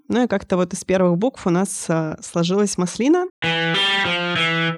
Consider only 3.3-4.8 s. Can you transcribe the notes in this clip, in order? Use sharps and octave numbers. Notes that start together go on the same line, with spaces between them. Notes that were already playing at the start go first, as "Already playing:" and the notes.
E3
G3
F3
E3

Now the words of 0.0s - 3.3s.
Ну и как-то вот из первых букв у нас а, сложилась маслина.